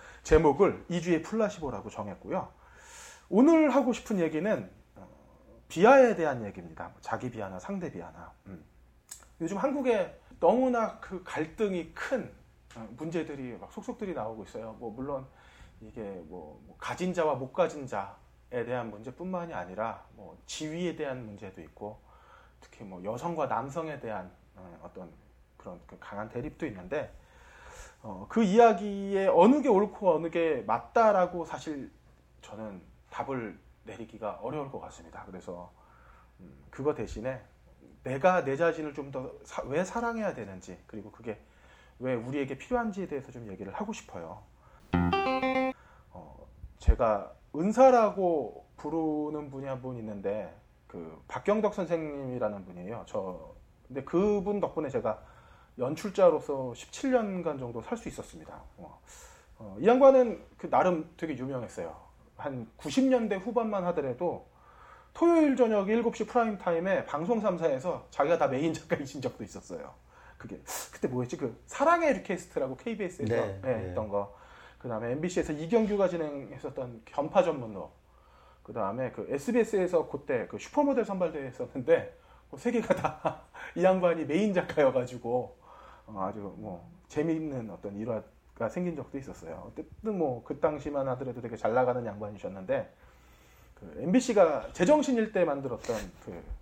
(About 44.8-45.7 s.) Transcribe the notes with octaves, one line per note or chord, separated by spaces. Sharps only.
F2
G4
C4
C4
C4